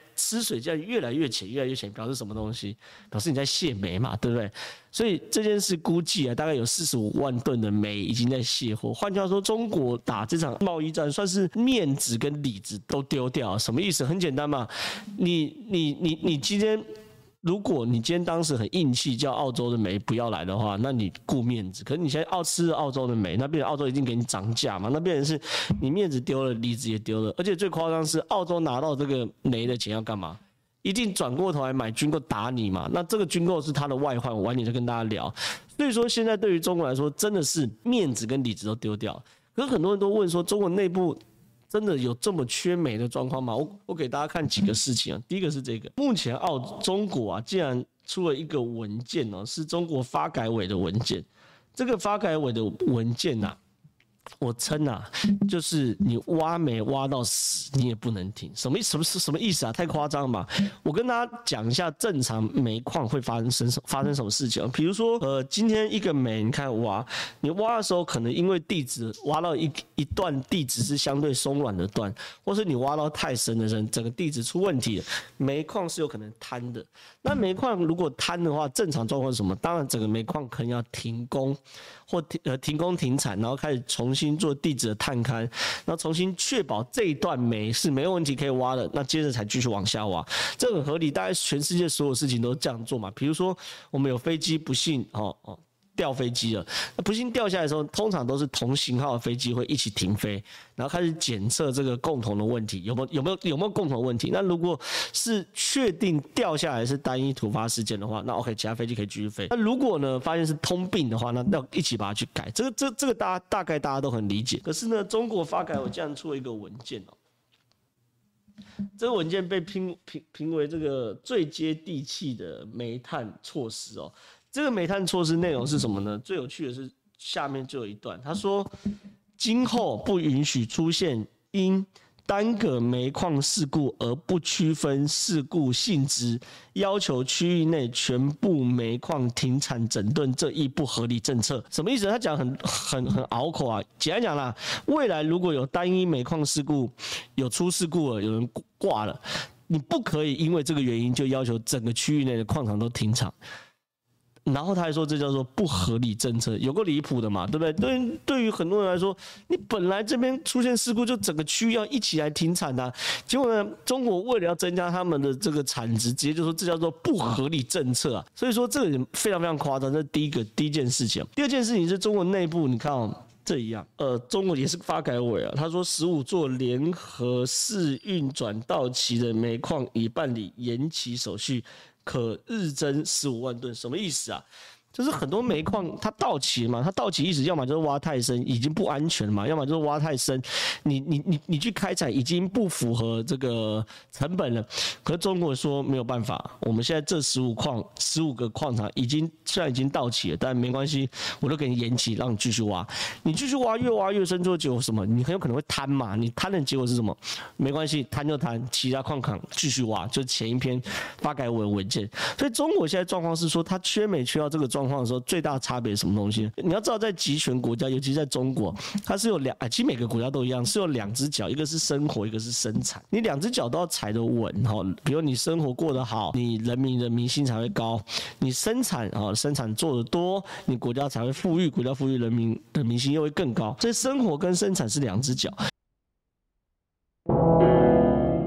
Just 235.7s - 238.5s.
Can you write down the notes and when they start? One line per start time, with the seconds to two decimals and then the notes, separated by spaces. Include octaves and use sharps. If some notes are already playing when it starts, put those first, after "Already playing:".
237.28 E1 C#2 E3 A3
237.60 B2 F3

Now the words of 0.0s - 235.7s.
吃水这样越来越浅，越来越浅，表示什么东西？表示你在卸煤嘛，对不对？所以这件事估计啊，大概有四十五万吨的煤已经在卸货。换句话说，中国打这场贸易战，算是面子跟里子都丢掉。什么意思？很简单嘛，你你你你今天。如果你今天当时很硬气，叫澳洲的煤不要来的话，那你顾面子。可是你现在澳吃澳洲的煤，那变成澳洲一定给你涨价嘛？那变成是你面子丢了，里子也丢了。而且最夸张是，澳洲拿到这个煤的钱要干嘛？一定转过头来买军购打你嘛？那这个军购是他的外患，我晚点再跟大家聊。所以说，现在对于中国来说，真的是面子跟里子都丢掉。可是很多人都问说，中国内部。真的有这么缺煤的状况吗？我我给大家看几个事情啊。第一个是这个，目前澳中国啊，竟然出了一个文件哦，是中国发改委的文件。这个发改委的文件呐，我称啊，就是你挖煤挖到死，你也不能停。什么意什么是什么意思啊？太夸张了吧？我跟大家讲一下，正常煤矿会发生什发生什么事情。比如说，呃，今天一个煤，你看挖，你挖的时候，可能因为地质挖到一一段地质是相对松软的段，或是你挖到太深的深，整个地质出问题了，煤矿是有可能坍的。那煤矿如果坍的话，正常状况是什么？当然，整个煤矿可能要停工，或停呃停工停产，然后开始重新。做地址的探勘，那重新确保这一段煤是没有问题可以挖的，那接着才继续往下挖，这很合理。大概全世界所有事情都这样做嘛。比如说，我们有飞机不幸哦哦。掉飞机了，那不幸掉下来的时候，通常都是同型号的飞机会一起停飞，然后开始检测这个共同的问题有没有有没有有没有共同问题。那如果 是确定掉下来是单一突发事件的话，那 OK，其他飞机可以继续飞。那如果呢发现是通病的话，那要一起把它去改。这个这这个大家大概大家都很理解。可是呢，中国发改委竟然出了一个文件哦，这个文件被评评评为这个最接地气的煤炭措施哦。这个煤炭措施内容是什么呢？最有趣的是下面就有一段，他说：今后不允许出现因单个煤矿事故而不区分事故性质，要求区域内全部煤矿停产整顿这一不合理政策。什么意思？他讲很很很拗口啊。简单讲啦，未来如果有单一煤矿事故有出事故了，有人挂了，你不可以因为这个原因就要求整个区域内的矿场都停产。然后他还说，这叫做不合理政策，有够离谱的嘛，对不对？对，对于很多人来说，你本来这边出现事故，就整个区域要一起来停产的啊，结果呢，中国为了要增加他们的这个产值，直接就说这叫做不合理政策啊。所以说这个非常非常夸张。这是第一个第一件事情。第二件事情是中国内部，你看哦，这一样，呃，中国也是发改委啊，他说十五座联合试运转到期的煤矿已办理延期手续。可日增十五万吨，什么意思啊？就是很多煤矿它到期嘛，它到期意思要么就是挖太深，已经不安全了嘛；要么就是挖太深，你你你你去开采已经不符合这个成本了。可是中国说没有办法，我们现在这十五矿十五个矿场已经虽然已经到期了，但没关系，我都给你延期，让你继续挖。你继续挖，越挖越深，最后结果什么？你很有可能会瘫嘛。你瘫的结果是什么？没关系，瘫就瘫，其他矿场继续挖。就前一篇发改委文件。所以中国现在状况是说，它缺煤缺到这个状况的时候，最大差别是什么东西？你要知道，在集权国家，尤其在中国，它是有两，其实每个国家都一样，是有两只脚，一个是生活，一个是生产。你两只脚都要踩得稳哈。比如你生活过得好，你人民的民心才会高；你生产啊，生产做得多，你国家才会富裕，国家富裕，人民的民心又会更高。所以生活跟生产是两只脚。